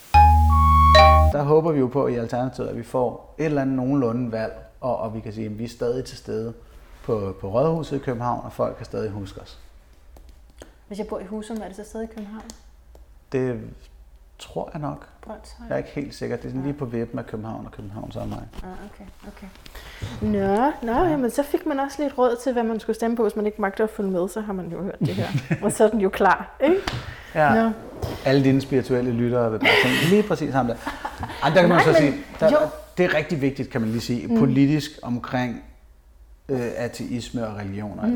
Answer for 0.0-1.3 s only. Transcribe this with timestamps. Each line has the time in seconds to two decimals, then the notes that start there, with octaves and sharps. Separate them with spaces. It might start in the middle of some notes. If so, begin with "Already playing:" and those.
0.14 D#2 G#5
0.52 C#6
0.95 D#5 G5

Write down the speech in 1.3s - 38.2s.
der håber vi jo på i Alternativet, at vi får et eller andet nogenlunde valg, og, og vi kan sige, at vi er stadig til stede på, på Rådhuset i København, og folk kan stadig huske os. Hvis jeg bor i Husum, er det så stadig i København? Det tror jeg nok. Brøndshøj? Jeg er ikke helt sikker. Det er sådan lige på vippen af København og Københavns omegn. Ah, okay, okay. Nå, nå ja. men så fik man også lidt råd til, hvad man skulle stemme på. Hvis man ikke magter at følge med, så har man jo hørt det her. og så er den jo klar, ikke? Ja. Nå. Alle dine spirituelle lyttere vil bare tænke, lige præcis ham der. Ej, der kan man Nej, så men- sige, der, jo. det er rigtig vigtigt, kan man lige sige, mm. politisk omkring øh, ateisme og religion og mm.